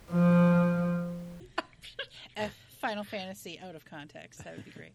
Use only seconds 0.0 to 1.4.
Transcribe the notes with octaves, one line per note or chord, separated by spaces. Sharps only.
F3